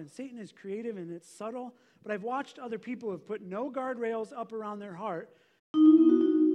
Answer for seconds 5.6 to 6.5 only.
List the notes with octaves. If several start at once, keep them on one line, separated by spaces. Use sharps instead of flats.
D#4
E4
B3
F#4
D#4